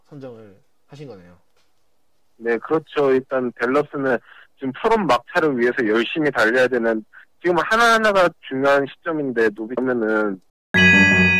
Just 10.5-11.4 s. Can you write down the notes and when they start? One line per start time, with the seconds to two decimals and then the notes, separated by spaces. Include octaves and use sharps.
10.74 F#2 G#6 B6 D#7 F#7
10.93 G2
11.11 F#2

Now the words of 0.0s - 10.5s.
선정을 하신 거네요. 네, 그렇죠. 일단 댈러스는 지금 플옵 막차를 위해서 열심히 달려야 되는 지금 하나하나가 중요한 시점인데 노비면은